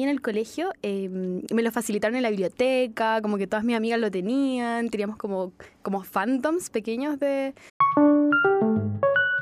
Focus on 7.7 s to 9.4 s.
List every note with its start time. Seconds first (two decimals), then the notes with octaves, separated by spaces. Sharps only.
7.80 C#6
7.97 D4
8.32 F6
8.45 G4
8.62 A3
8.76 G#2
9.03 C#5
9.16 F#6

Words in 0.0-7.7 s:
en el colegio, me lo facilitaron en la biblioteca, como que todas mis amigas lo tenían, teníamos como, como fandoms pequeños de,